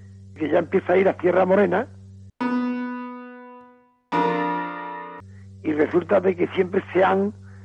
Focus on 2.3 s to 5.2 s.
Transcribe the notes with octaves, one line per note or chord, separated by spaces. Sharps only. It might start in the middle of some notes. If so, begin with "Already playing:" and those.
B3
F2 D4 F4 A#4